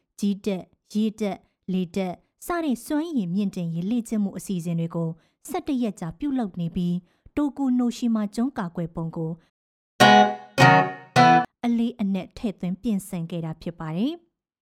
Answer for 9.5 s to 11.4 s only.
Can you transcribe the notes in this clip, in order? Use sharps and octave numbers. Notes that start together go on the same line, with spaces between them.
G#3 B3 F#4
D#3 F#3 C#4
E3 B3 E4 A4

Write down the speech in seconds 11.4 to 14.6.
အလေးအနက်ထည့်သွင်းပြင်ဆင်ခဲ့တာဖြစ်ပါတယ်။